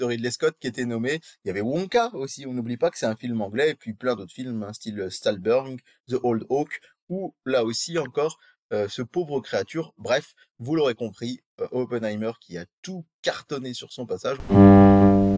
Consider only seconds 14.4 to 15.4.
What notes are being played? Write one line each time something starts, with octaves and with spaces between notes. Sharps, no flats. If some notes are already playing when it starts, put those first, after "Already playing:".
G2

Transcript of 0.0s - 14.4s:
Ridley Scott qui était nommé. Il y avait Wonka aussi. On n'oublie pas que c'est un film anglais et puis plein d'autres films, un style Stalberg, The Old Oak, ou là aussi encore ce pauvre créature. Bref, vous l'aurez compris, Oppenheimer qui a tout cartonné sur son passage.